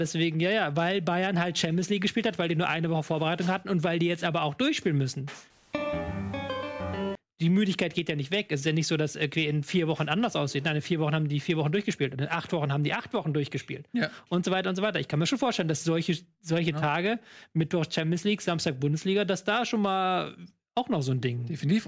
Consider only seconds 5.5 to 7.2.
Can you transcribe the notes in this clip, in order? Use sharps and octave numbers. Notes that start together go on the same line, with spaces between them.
D4
E2
G2
C#4
C5
D4
F#2
G3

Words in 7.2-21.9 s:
Die Müdigkeit geht ja nicht weg. Es ist ja nicht so, dass irgendwie in vier Wochen anders aussieht. Nein, in vier Wochen haben die vier Wochen durchgespielt und in acht Wochen haben die acht Wochen durchgespielt. Ja. Und so weiter und so weiter. Ich kann mir schon vorstellen, dass solche, solche ja. Tage, Mittwoch Champions League, Samstag Bundesliga, dass da schon mal auch noch so ein Ding. Definitiv.